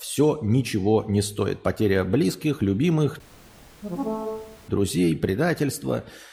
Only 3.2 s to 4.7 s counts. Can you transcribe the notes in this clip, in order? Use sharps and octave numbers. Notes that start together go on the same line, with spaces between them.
G#3
F3
C#4
A3